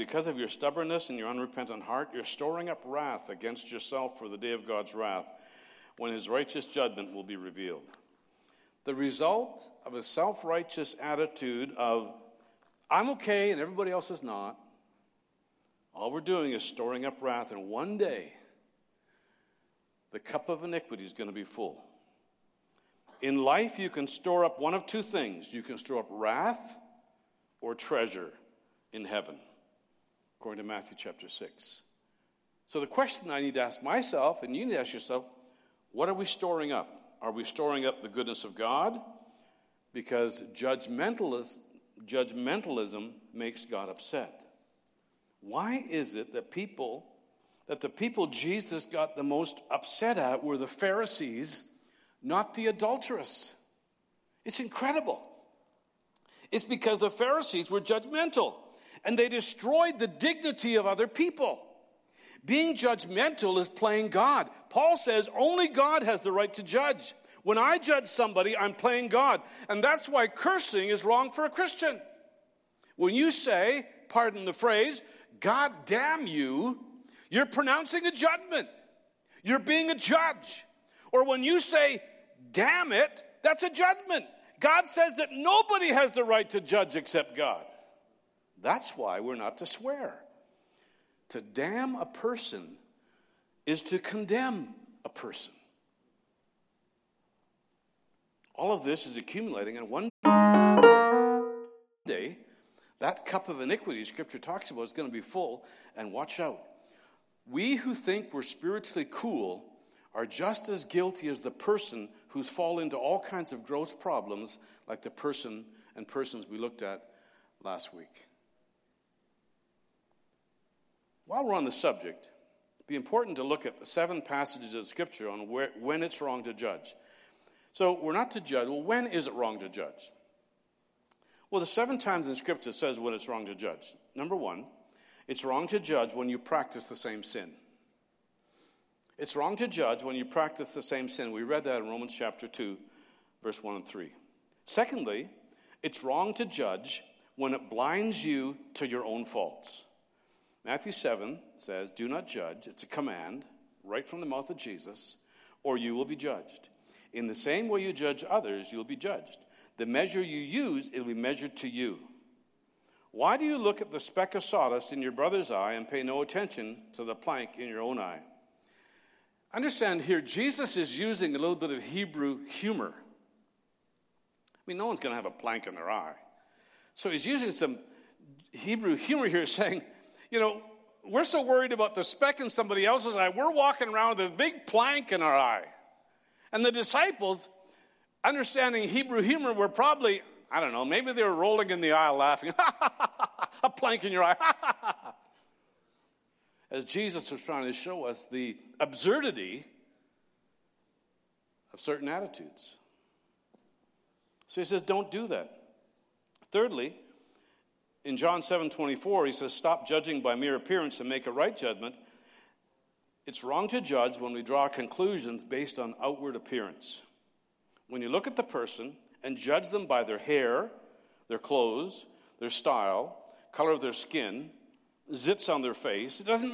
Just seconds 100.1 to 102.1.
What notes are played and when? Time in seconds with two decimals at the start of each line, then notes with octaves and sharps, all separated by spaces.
100.25 G#3 D#4
100.54 F#4
100.77 B4
100.83 A#3 A#4
101.12 B3